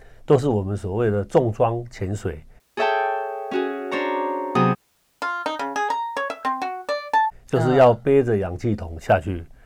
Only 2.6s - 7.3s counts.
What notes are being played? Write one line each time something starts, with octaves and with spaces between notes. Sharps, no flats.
G#4 A4 C#5 E5 G5 A5
C#4 F#4 G#4
D4 C5 C#5 A#5
C3 F#3 B3 G#4 C5 D#6
F4
D#4
C#3
G#4
A#5
C#5
E5
C4
F#4
D5
A5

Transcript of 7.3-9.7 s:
就是要背着氧气筒下去。